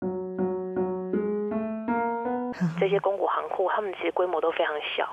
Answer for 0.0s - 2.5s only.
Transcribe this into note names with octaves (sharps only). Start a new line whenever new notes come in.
F#3
F#3
F#3
G#3
A3
A#3
B3